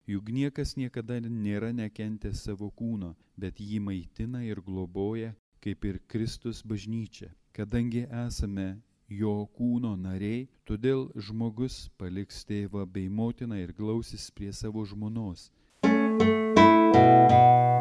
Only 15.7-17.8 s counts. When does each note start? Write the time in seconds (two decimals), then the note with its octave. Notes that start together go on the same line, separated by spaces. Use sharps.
15.83 A3 C#4
16.20 A3
16.56 A3 E4
16.94 B2
17.29 B2